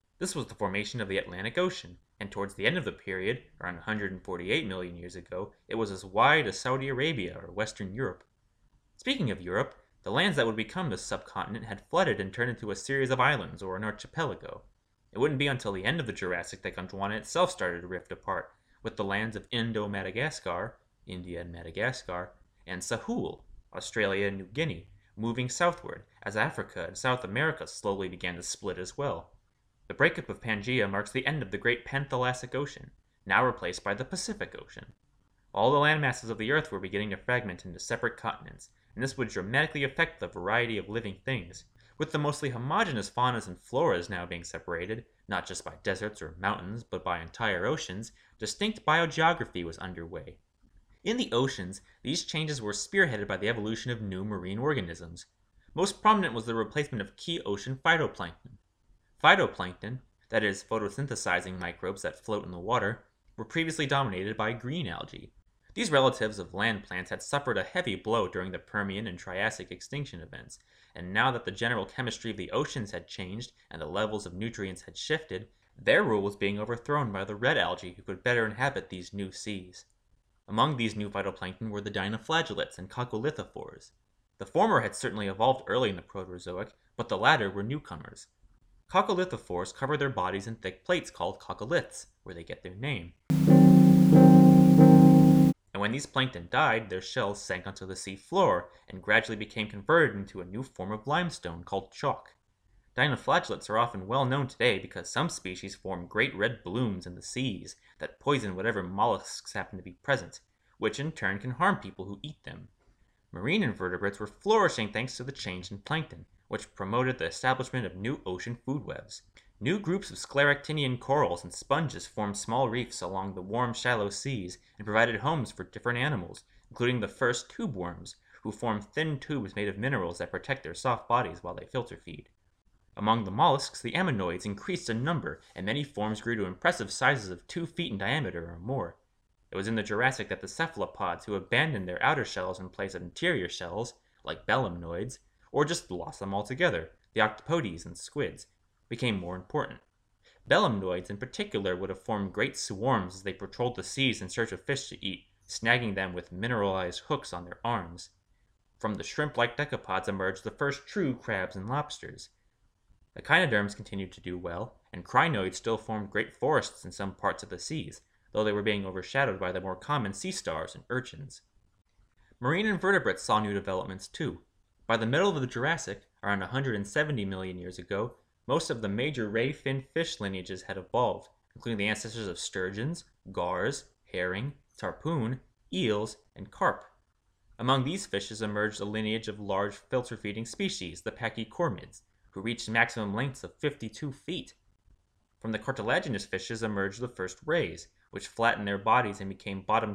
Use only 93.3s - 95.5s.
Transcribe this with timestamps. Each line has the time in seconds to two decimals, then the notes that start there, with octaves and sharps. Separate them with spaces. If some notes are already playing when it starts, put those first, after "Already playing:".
Already playing: D#3 F#3 C4
93.47 D#3 F#3 C4
94.13 D#3 F#3 C4
94.78 D#3 F#3 C4